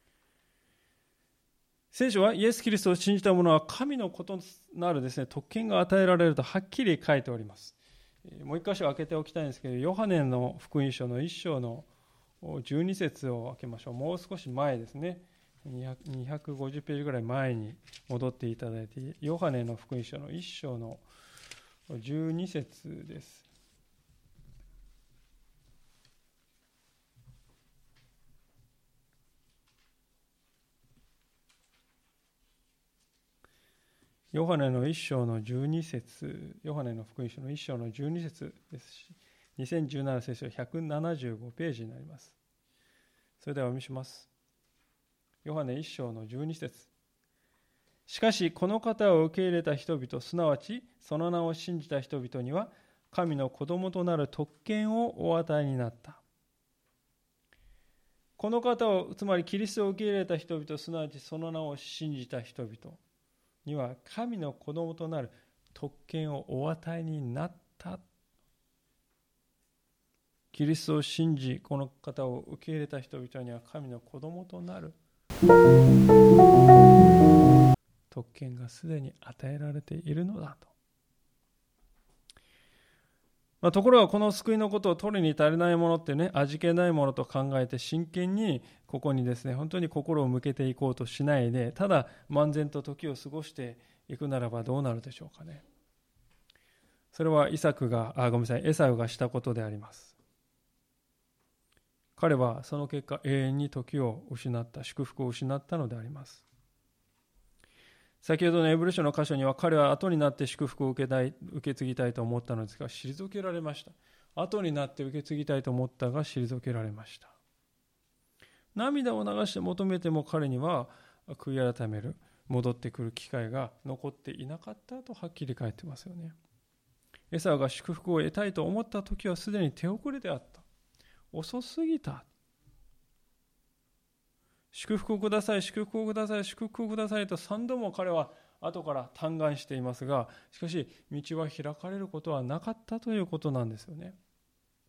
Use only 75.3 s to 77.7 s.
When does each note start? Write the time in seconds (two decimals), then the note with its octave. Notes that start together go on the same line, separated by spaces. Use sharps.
75.42 F3
75.49 A#4
75.64 C3
75.87 C2
76.09 C2 A4
76.31 F3
76.38 F#4
76.53 C3
76.68 F#4
76.75 C2
76.98 F2
77.20 D#3
77.42 C3